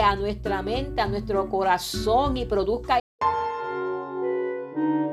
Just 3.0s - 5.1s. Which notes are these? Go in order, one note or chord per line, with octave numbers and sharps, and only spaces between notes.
A#4 A5 C6
C#3 F#4
B4
D3 D#4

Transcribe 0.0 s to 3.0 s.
a nuestra mente, a nuestro corazón y produzca